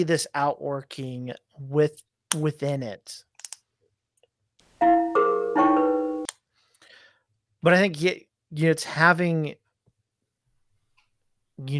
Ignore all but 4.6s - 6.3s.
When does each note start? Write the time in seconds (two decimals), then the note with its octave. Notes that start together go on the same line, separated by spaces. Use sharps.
4.81 E4 F5
5.15 G4 G#4 A#4 C5 D6
5.56 D#4 E4 C5 C#5 G5 C#6
5.77 B4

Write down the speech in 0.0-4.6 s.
this outworking with within it.